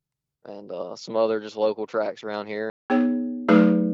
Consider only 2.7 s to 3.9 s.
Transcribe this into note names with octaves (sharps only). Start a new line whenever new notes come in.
B3 D#4 G#4 C#5
F#3 A3 D#4 G#4 B4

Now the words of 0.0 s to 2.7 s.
and uh, some other just local tracks around here.